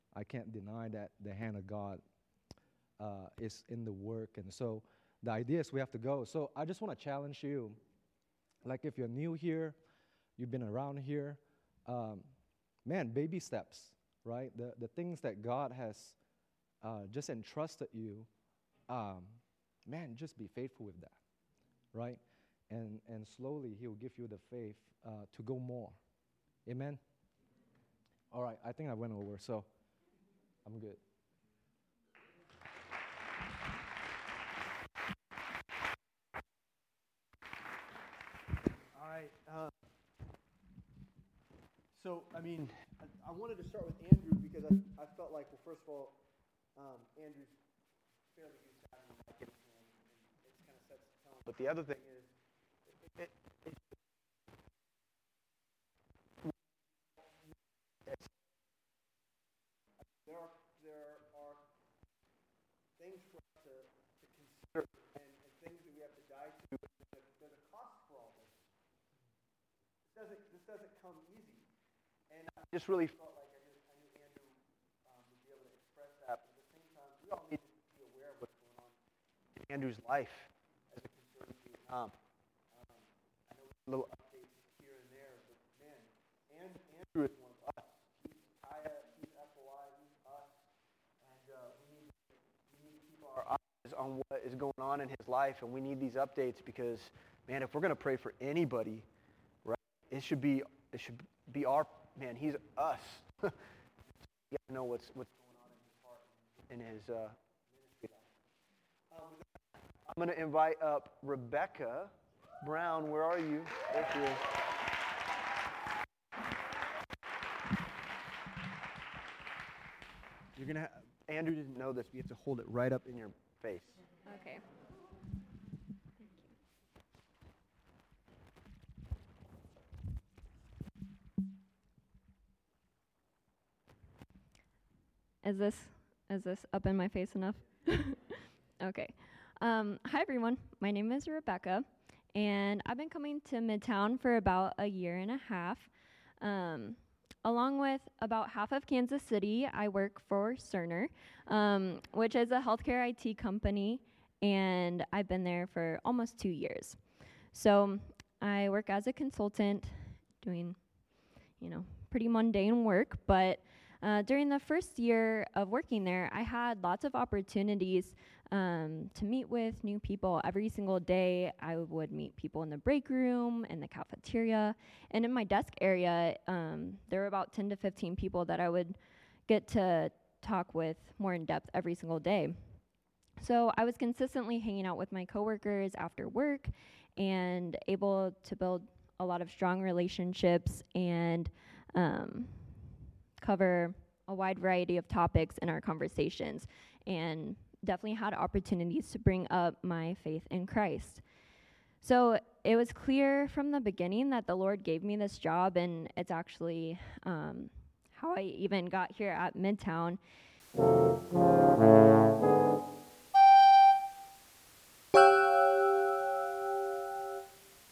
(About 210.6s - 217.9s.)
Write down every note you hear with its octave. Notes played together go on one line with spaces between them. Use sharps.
F2 C3 D#3 F#3 A#3 A4
D#2 G#2 C#3 F3
A2 C#3
G#2 D3 B3 D4 G#4
G5
G4 C#5 F5 G5 E6 F#6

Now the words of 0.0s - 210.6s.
I can't deny that the hand of God uh, is in the work, and so the idea is we have to go. So I just want to challenge you. Like if you're new here, you've been around here, um, man, baby steps, right? The the things that God has uh, just entrusted you, um, man, just be faithful with that, right? And, and slowly He will give you the faith uh, to go more. Amen? All right, I think I went over, so I'm good. All right. Uh, so, I mean, I, I wanted to start with Andrew because I, I felt like, well, first of all, um, Andrew's fairly used to. But the other thing is, there are there are things for us to, consider and, things that we have to die to. There's a, cost for all this. This doesn't this doesn't come easy, and I just really felt like I knew, I knew Andrew um, would be able to express that. But at the same time, we all need to be aware of what's going on in Andrew's life as concerns Vietnam. Um, little updates here and there, but man, and Andrew is one of us. He's Kaya, he's FOI, he's us, and uh, we need we need to keep our eyes on what is going on in his life, and we need these updates because, man, if we're going to pray for anybody, right, it should be it should be our man. He's us. you got to know what's what's going on in his heart in his uh, ministry. Um, I'm going to invite up Rebecca Brown. Where are you? There she is. You're gonna. Ha- Andrew didn't know this. But you have to hold it right up in your face. Okay. Is this is this up in my face enough? okay. Um, hi everyone. My name is Rebecca, and I've been coming to Midtown for about a year and a half. Um, along with about half of Kansas City, I work for Cerner, um, which is a healthcare IT company, and I've been there for almost two years. So I work as a consultant, doing, you know, pretty mundane work, but uh, during the first year of working there, I had lots of opportunities um, to meet with new people every single day. I would meet people in the break room, in the cafeteria, and in my desk area. Um, there were about 10 to 15 people that I would get to talk with more in depth every single day. So I was consistently hanging out with my coworkers after work and able to build a lot of strong relationships and um, cover a wide variety of topics in our conversations and definitely had opportunities to bring up my faith in Christ. So it was clear from the beginning that the Lord gave me this job, and it's actually um, how I even got here at Midtown.